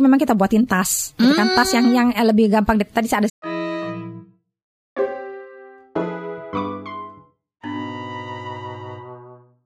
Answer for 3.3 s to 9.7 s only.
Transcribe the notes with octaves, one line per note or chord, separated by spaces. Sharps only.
F3 E4 G#4 D#5
A#2 F3 F#3
C4 G4 C5 C#5
F3 C#4 E4 G#4 A4 B4
G2 B3 B5 C#6 D6
C6
G#2 B2 B3 D4 A#5 B5